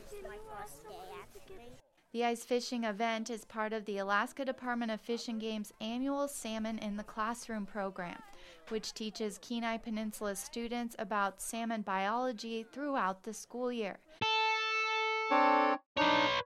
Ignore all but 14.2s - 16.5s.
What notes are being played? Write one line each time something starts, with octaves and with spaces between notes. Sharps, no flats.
A4
C4 D4 C#5
D4 D#4 B4 C#5